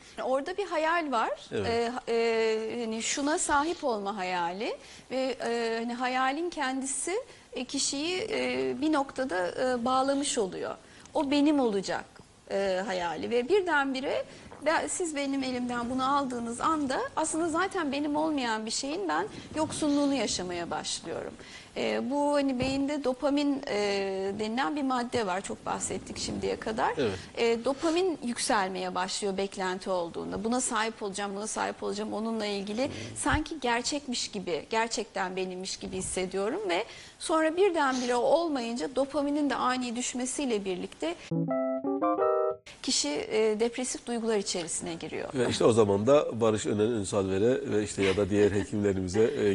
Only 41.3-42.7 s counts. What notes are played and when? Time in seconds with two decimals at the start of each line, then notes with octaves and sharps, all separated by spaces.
41.31 E3 C#4
41.48 C4 E5
41.84 C#4 G4
42.01 D#4 C5 F5 C6 D6
42.18 G4 A#4 B4 D#5 E6